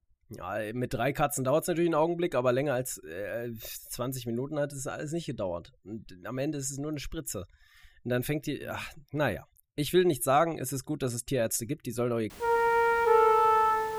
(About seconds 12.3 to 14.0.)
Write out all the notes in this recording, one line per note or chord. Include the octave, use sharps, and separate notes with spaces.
A#4
A4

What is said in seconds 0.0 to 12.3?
Ja, mit drei Katzen dauert es natürlich einen Augenblick, aber länger als äh, 20 Minuten hat es alles nicht gedauert. Und am Ende ist es nur eine Spritze. Und dann fängt die, ach, naja. Ich will nicht sagen, es ist gut, dass es Tierärzte gibt, die sollen auch ihr